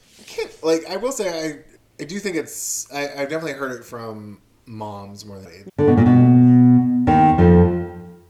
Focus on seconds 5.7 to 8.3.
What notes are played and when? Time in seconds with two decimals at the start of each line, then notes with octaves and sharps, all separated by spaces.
5.78 D3
5.87 B2
5.97 A#2
6.06 B2
7.07 D#2 D#3
7.38 F2 F3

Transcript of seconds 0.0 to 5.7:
I can't- like I will say I I do think it's I, I've definitely heard it from moms more than anything.